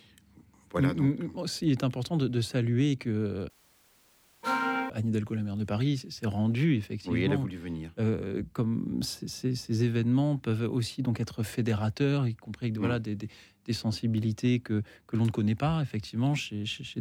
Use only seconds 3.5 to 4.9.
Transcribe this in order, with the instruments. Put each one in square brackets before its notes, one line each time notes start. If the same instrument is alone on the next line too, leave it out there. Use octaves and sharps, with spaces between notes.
[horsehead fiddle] C4 A#4 [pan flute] F6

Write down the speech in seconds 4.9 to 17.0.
Anne Hidalgo, la maire de Paris, s'est rendue effectivement. Oui, elle a voulu venir. Euh, comme ces, événements peuvent aussi donc être fédérateurs, y compris voilà des, des sensibilités que, que l'on ne connaît pas, effectivement, chez, chez,